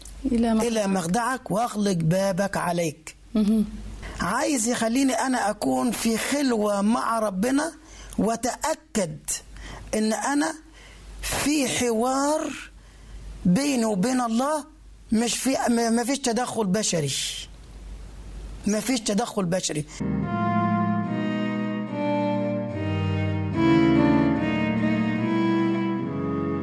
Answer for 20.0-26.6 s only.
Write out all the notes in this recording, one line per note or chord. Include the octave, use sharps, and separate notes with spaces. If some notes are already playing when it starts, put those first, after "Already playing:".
Already playing: D2 C3 D#3 G3
A2 F3 G#3 F4
B2 G#3 D#4
A#2 G3 D4
G2 D#3 G3 D#4
D#2 C#3 E3 A3 E4
D4
A#2 F#3 A3 D#4
D#4
B2 G3 E4
F#2 C#3 E3 G#3